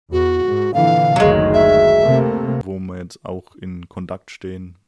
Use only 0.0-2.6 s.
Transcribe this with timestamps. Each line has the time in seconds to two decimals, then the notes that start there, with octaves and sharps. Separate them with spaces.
0.12 E2 F#4
0.44 G#2
0.74 A#2 D3 E3 F5
1.16 F#1 D2 D#3 F#3 G#3
1.54 E5
2.02 C3 A3 A#3